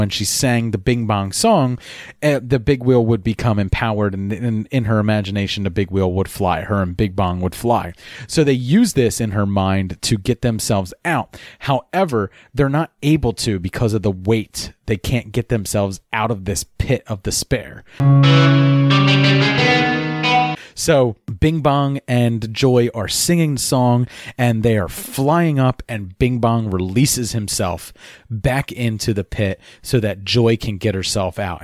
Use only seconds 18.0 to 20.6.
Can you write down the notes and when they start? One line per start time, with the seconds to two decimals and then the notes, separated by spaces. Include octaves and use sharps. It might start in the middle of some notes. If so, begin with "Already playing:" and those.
Already playing: C#3
18.24 E3
18.91 G3
19.08 G3
19.24 G3
19.42 G#3
19.58 D#3 B3
20.25 B3